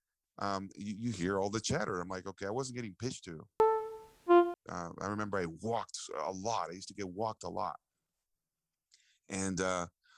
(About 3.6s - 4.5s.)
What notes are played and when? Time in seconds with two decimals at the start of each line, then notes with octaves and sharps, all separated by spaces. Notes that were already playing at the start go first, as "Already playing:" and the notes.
Already playing: A4
4.29 F4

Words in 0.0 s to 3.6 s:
um, you, you, hear all the chatter. I'm like, okay, I wasn't getting pitched to.